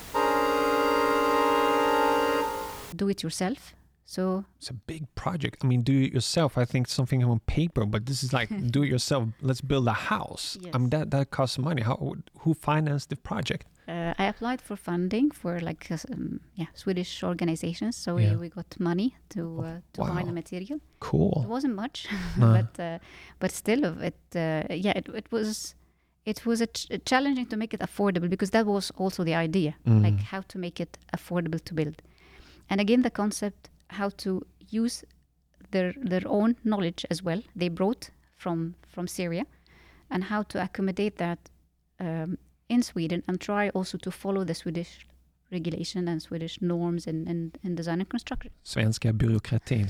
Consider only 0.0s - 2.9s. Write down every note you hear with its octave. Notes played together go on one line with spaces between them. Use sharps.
C#4 D4 G#4 A#4 C5 A#5